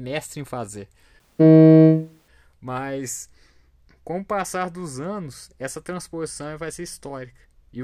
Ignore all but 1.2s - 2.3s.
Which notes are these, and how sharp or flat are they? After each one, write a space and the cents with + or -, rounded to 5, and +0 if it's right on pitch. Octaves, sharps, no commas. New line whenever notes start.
D#3 +35